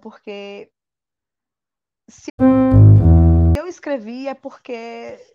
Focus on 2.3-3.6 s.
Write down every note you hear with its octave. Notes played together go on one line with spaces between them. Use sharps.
C4
G#1
E2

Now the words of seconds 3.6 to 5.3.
eu escrevi é porque